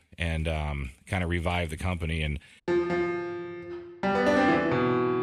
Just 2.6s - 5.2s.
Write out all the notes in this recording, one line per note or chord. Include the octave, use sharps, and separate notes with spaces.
F3
F3
G3
B3
D4
C4
E3
B2